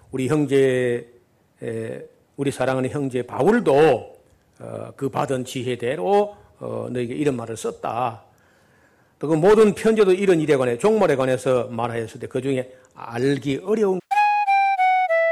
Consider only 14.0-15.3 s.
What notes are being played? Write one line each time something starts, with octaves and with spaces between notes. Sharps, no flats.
G5
G#5
G5
F#5
E5